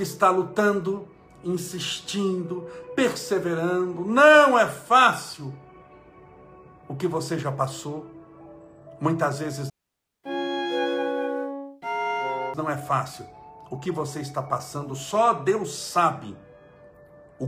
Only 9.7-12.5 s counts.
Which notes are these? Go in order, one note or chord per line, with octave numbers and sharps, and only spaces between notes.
C#4 F4 G#5
C#4 B4
G#4 F5 A#5
C3